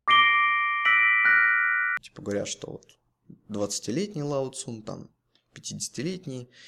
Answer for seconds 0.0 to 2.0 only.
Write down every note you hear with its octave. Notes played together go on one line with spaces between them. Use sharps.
D6 A#6 C7 D7 G7
E6 F#6 A#6 B6 D7 F#7
F6 F#6 A#6